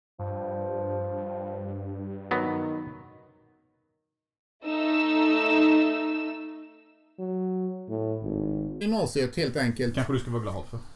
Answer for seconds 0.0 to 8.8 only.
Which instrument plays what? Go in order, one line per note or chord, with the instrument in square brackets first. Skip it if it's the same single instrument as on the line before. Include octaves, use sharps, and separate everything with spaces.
[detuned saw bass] G2 [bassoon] F3
[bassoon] D#3 [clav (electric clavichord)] F#3 B3
[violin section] A3 D#4 E6
[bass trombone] F#3
A2
G#1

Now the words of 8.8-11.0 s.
gymnasiet helt enkelt. Kanske du ska vara glad för.